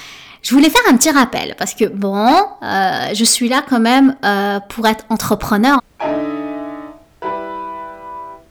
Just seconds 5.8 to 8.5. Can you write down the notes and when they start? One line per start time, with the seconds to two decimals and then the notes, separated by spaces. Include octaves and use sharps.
6.00 D3 D#4 D#5 E5 G#5 D7
7.22 G3 E4 B4